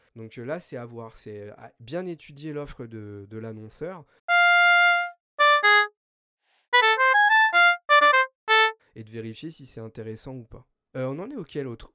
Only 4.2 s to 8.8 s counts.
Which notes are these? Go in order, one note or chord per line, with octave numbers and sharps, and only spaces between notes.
F5
D5
G#4
B4
A4
C5
G#5
A5
F5
D5
D5
C5
A4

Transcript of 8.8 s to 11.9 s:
et de vérifier si c'est intéressant ou pas. on en est auquel autre?